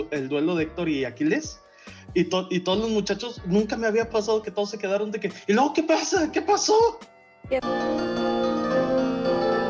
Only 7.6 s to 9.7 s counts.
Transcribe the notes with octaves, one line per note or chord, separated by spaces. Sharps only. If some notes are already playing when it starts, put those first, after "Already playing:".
A#2 F3 D4 D5
D#4 D#5
F4 F5
A#2 F3 F4 F5
D#4 D#5
D#5
D5
C3 F3 C4 C5
A#3 A#4
A#2 F3 G3 F4
A4
G3 G4